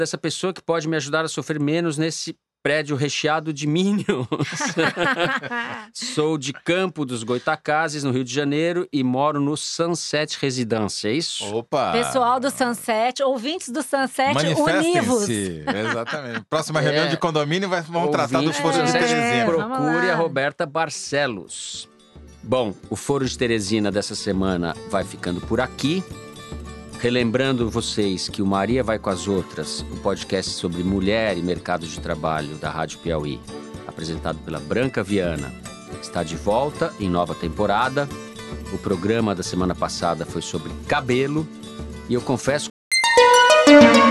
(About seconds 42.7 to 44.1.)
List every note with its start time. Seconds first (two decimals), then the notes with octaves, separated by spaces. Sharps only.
42.92 C7
43.04 A#5
43.17 B4
43.34 F#6
43.50 D#5
43.67 D4
43.81 A#3
43.94 C#5